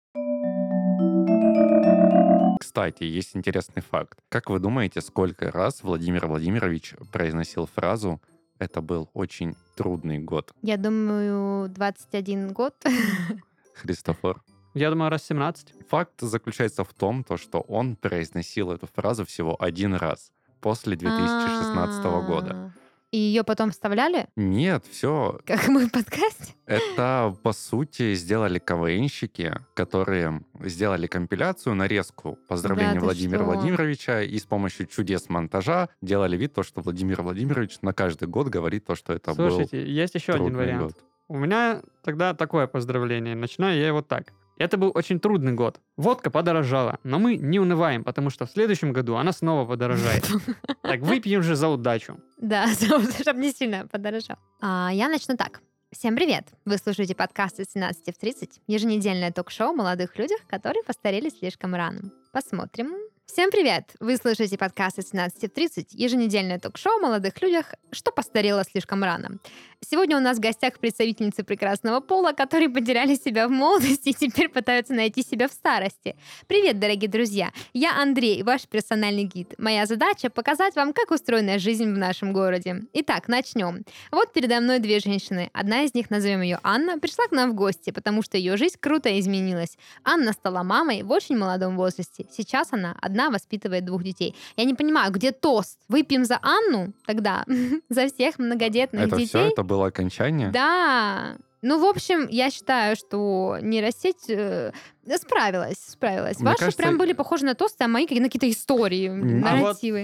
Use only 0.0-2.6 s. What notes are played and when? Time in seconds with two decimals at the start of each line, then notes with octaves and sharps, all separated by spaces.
0.15 B3 D5
0.44 F#3
0.71 F#3
0.99 E4
1.27 A3 E5
1.41 D#5
1.55 D#4 D5
1.69 D#5
1.83 F#3 E5
2.11 C4 F5
2.39 A3 F#5